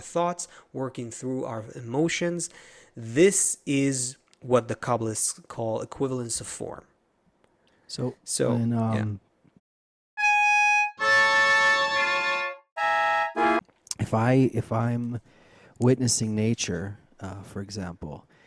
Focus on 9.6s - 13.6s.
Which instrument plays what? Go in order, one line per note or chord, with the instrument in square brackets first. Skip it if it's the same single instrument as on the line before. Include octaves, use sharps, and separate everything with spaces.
[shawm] G#5
[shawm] A4 [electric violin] C#5 A5
[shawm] F4
[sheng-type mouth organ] E5 G#5 A#5
A#3 E4 F4 G#4 G#5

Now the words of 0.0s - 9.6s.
thoughts working through our emotions. This is what the kabbalists call equivalence of form. So, So, when, um,